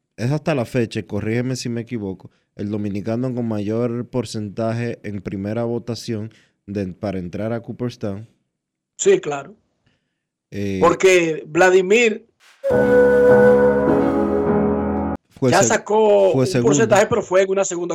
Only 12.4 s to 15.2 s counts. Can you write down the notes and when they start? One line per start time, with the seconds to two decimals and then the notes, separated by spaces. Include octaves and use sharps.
12.64 C#5
12.70 C#2 B2 G#3 C#4 B4
13.29 C#2 B2 G#3 C#4
13.87 E1 E2 E3 G#3 C#4 G#4
14.46 E1 E2 E3 G#3 C#4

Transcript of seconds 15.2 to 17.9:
fue ya sacó fue un porcentaje, pero fue en una segunda